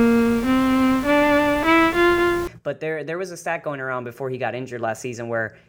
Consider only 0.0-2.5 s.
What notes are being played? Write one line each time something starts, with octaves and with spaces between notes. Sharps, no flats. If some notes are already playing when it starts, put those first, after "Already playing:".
Already playing: A#3
C4
D4
E4
F4